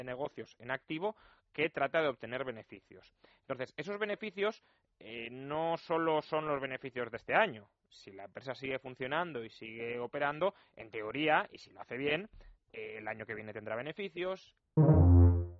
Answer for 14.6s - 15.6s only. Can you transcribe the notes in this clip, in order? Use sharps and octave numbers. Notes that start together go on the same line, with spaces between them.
D#3
C#3
D#3
F2